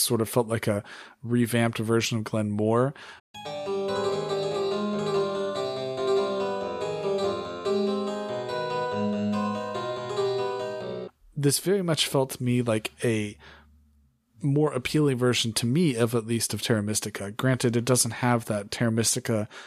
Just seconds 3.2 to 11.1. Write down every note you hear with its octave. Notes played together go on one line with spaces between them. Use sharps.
G#5
D3 G5
G3
C4 B4
G#4
G4
D#2 G#4
D3 G4
G#4
F3 G4
G#3 F4
D#2
G#4
G4
G3 F4
D4
C3 G4
C3
C3 F4
G4
G3 F4
B3
F2
D#3 G#4
G3
G4
F2 F4
F2
G#3 G4
C4
D#4 G#4
B2
D#3 B4
B3
G#2
G#2
B3 C5
D#4
B2 F4
B2
G#4
B2 G4
B3
D#4
B1